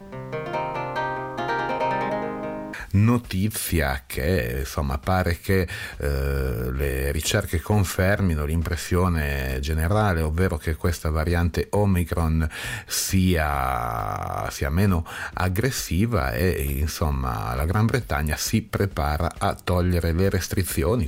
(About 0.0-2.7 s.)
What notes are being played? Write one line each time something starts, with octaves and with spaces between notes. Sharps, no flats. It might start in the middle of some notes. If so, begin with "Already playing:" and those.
Already playing: G3
C3
D#3
F4
C3 C4 D#4
C3 D4 F4
C3 D#4 G4
C3
C3 F4 G#4
G4 A#4
D#3 F4 G#4
C4 D#4
C3 C4 D#4
G3
D#3 G#3
G#3
D#3
D#3